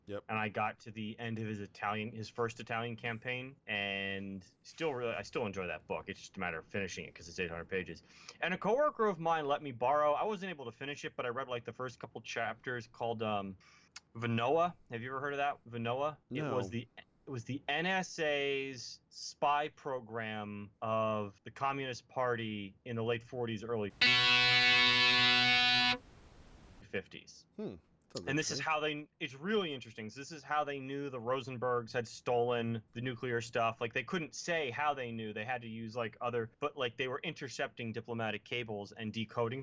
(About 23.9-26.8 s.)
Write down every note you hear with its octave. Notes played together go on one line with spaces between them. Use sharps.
B3 F#4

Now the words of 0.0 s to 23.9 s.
Yep. And I got to the end of his Italian, his first Italian campaign, and still really, I still enjoy that book. It's just a matter of finishing it because it's 800 pages. And a coworker of mine let me borrow. I wasn't able to finish it, but I read like the first couple chapters called um, Venona. Have you ever heard of that? Venona. It was the it was the NSA's spy program of the Communist Party in the late 40s, early